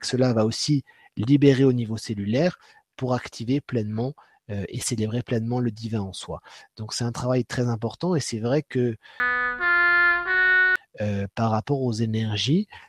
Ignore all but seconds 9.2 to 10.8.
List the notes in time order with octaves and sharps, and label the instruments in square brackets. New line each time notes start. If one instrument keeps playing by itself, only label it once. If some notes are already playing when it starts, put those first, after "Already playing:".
Already playing: [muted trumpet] B3
F4
F#4